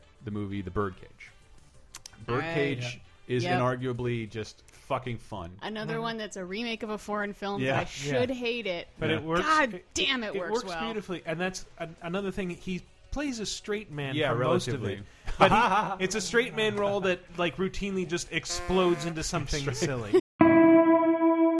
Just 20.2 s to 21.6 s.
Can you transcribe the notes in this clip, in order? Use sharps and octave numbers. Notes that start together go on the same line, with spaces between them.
E4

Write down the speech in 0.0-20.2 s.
the movie The Birdcage. Birdcage Right. is Yep. inarguably just fucking fun. Another one that's a remake of a foreign film. Yeah. That I should Yeah. hate it, But it works. God damn, it, works, It works well. beautifully, and that's a, another thing. He plays a straight man Yeah, for most of relatively. it, but he, it's a straight man role that like routinely just explodes into something silly.